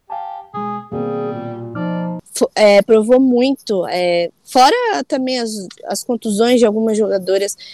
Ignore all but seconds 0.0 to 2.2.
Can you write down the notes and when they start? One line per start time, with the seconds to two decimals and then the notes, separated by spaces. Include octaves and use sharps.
0.10 G4 F5 G#5 A5
0.54 B2 G#3 G#4
0.92 B2 D#3 G3 A#3 C4 G#4
1.32 A#2
1.75 F3 D#4 D5 F6